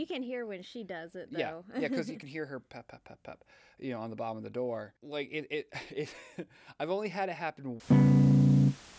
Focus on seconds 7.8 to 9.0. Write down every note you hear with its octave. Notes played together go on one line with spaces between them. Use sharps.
C#3 G3 B3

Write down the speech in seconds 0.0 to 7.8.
can hear when she does it though. yeah yeah because you can hear her pep pep pep pep you know on the bottom of the door like it it, it i've only had it happen